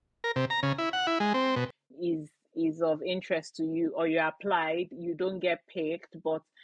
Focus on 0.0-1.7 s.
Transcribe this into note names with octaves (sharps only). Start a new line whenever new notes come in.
A#4
C3
A#5
C#3
E4
F#5
E4
G#3
C4
B2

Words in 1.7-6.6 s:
is is of interest to you or you applied, you don't get picked, but